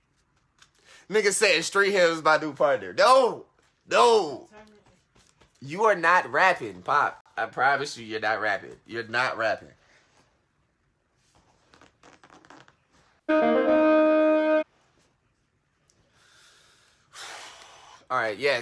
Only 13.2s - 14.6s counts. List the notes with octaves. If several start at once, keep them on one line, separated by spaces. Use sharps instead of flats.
D#4
A#3
C4
D#4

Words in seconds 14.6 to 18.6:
All right, yeah.